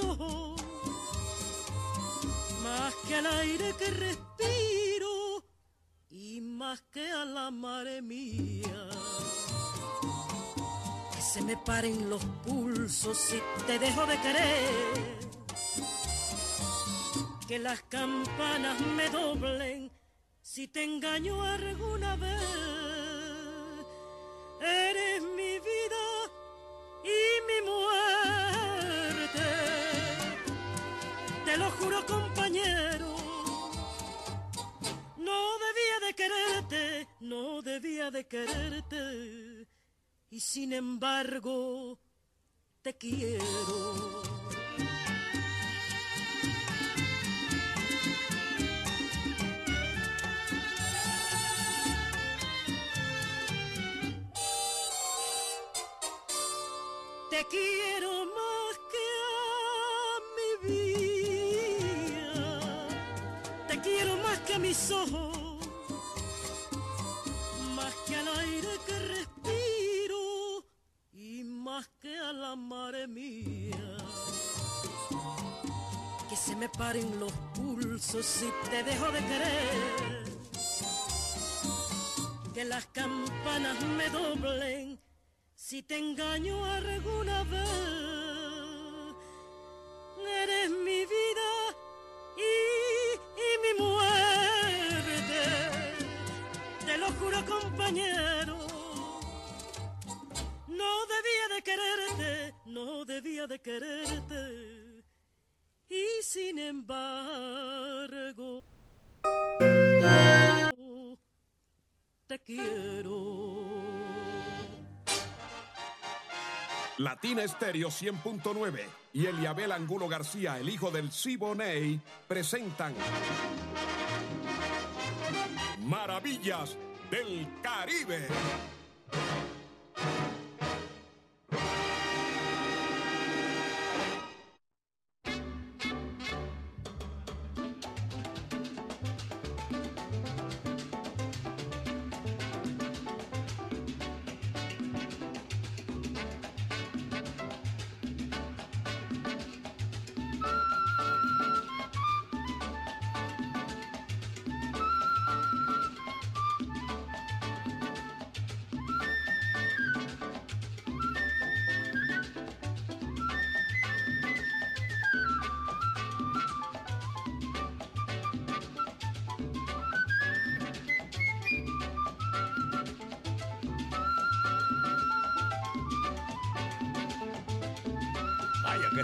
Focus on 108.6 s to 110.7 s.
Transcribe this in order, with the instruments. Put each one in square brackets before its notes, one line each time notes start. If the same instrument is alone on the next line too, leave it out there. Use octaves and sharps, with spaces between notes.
[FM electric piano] G4 D#5 D#6
[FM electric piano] A#2 F#3 [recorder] C5
[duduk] B2 [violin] D#4 G6 [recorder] F4